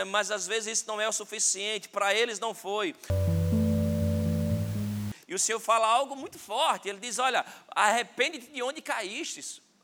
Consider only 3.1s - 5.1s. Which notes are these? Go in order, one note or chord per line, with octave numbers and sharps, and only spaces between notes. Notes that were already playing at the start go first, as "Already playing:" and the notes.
Already playing: F#2 B4 D5
E3
A3
F#2
F#2
E3
G#2
G#3